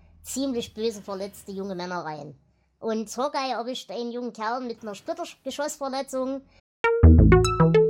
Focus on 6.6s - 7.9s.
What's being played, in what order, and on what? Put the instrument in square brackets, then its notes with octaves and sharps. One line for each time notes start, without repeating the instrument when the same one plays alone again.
[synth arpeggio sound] A#4
E2
A1
F#4
E6
E3
A4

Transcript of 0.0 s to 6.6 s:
ziemlich böse verletzte junge Männer rein. Und Hawkeye erwischt einen jungen Kerl mit einer Splittergeschossverletzung,